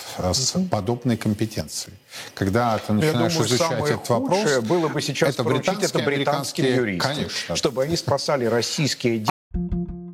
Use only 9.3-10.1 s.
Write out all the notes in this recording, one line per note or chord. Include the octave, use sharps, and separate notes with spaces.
F3
F3
F3